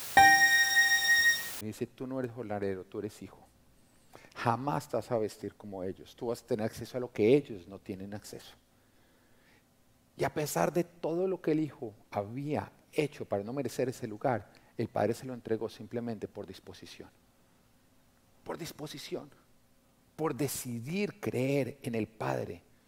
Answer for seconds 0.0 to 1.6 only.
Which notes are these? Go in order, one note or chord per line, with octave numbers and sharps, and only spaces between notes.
G5 A#6